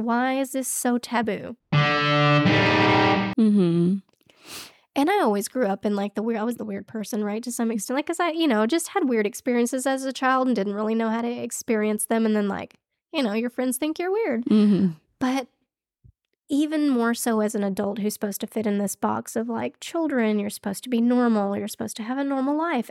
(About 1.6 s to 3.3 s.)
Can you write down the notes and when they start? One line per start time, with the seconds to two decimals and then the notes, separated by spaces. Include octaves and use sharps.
1.73 D3
2.46 G3 D#4